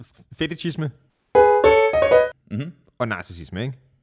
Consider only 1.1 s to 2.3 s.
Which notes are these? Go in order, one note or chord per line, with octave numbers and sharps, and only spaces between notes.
G#4 B4
A4 C#5
D#5
C#5
B4 D#5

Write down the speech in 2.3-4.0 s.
mm-hmm. og narcissisme, ikke?